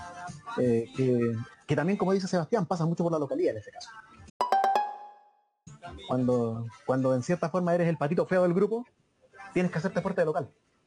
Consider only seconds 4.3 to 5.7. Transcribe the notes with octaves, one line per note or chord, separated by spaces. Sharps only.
B5
G5
G5
G#5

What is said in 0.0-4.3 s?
Eh, que, que también, como dice Sebastián, pasa mucho por la localidad en ese caso.